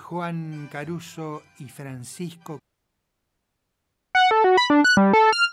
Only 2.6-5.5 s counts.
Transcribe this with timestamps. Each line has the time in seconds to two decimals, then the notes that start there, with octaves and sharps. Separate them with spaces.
4.15 F#5
4.31 A4
4.44 F#4
4.57 B5
4.70 D4
4.84 F#6
4.97 G3
5.13 A4
5.33 F6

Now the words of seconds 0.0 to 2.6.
Juan Caruso y Francisco